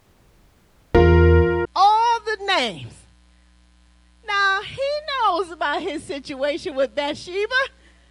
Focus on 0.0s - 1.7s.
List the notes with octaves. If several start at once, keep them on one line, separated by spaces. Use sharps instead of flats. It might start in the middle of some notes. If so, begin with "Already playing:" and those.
E2 F4 A#4